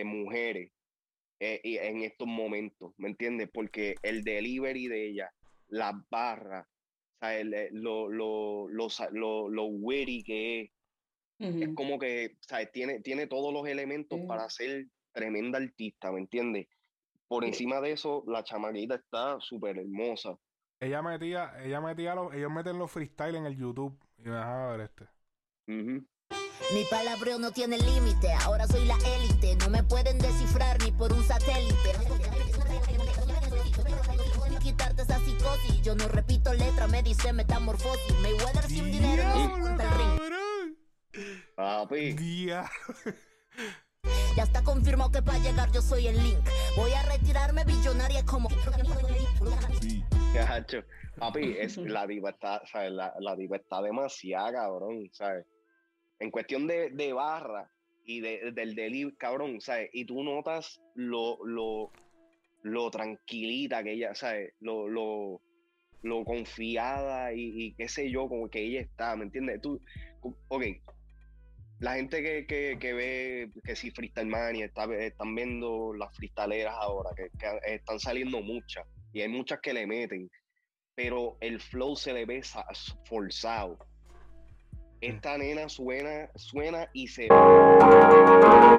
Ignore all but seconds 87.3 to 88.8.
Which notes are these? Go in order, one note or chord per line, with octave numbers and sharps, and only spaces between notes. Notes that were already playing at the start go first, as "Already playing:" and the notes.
Already playing: F#2 D#3 G#3 C#4 A#4 C#5
F#2 D#3 G#3 A#4
C#5
A#4
C#5
A#4
A#2 G#3 G#4
A#4
A#4